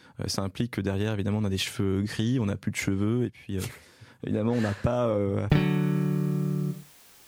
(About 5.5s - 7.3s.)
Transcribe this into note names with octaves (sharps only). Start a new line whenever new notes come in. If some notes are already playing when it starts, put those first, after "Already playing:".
D3 F#3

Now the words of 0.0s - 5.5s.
euh, ça implique que derrière, évidemment, on a des cheveux gris, on n'a plus de cheveux et puis évidemment, on n'a pas